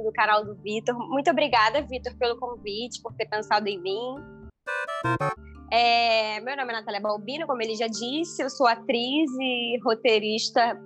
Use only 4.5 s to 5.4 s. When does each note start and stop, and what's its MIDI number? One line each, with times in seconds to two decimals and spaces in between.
4.67 4.84 71
4.67 4.84 72
4.67 4.84 74
4.88 5.01 74
4.88 5.01 76
5.04 5.16 47
5.04 5.16 64
5.04 5.15 65
5.04 5.15 70
5.04 5.15 72
5.20 5.29 50
5.20 5.32 66
5.20 5.32 69
5.20 5.29 73
5.20 5.32 79
5.20 5.29 87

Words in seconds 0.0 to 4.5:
do canal do Vitor. Muito obrigada, Vitor, pelo convite, por ter pensado em mim.